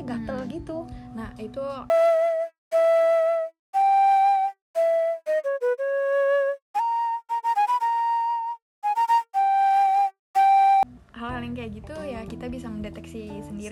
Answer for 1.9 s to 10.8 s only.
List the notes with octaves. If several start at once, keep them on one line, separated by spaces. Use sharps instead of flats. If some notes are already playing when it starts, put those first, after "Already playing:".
Already playing: E5
E5
G5
E5
D#5
C#5
B4
C#5
G#5
A#5
A#5
A#5
G#5
B5
A#5
G#5
A#5
A#5
G5
G5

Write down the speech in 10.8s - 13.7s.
hal-hal yang kayak gitu ya kita bisa mendeteksi sendiri